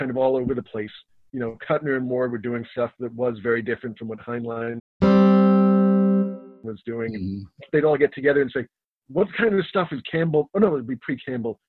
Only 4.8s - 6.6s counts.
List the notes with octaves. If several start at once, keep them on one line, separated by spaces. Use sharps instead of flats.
G3 C4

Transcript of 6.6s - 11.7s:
was doing, mm-hmm. and they'd all get together and say, "What kind of stuff is Campbell? Oh no, it'd be pre-Campbell.